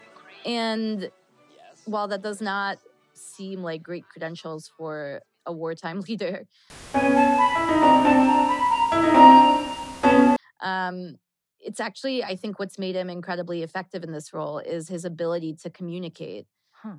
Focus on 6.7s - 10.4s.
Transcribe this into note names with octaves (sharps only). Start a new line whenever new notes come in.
B3 C#4 G#5
A5
B5
E4
D#4
C4 D4 A#5
C4 D4 A5
A#5
B5
A#5
E4
D#4
C4 D4 A#5
B3 C#4 A5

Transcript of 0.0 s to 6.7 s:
And yes. while that does not seem like great credentials for a wartime leader.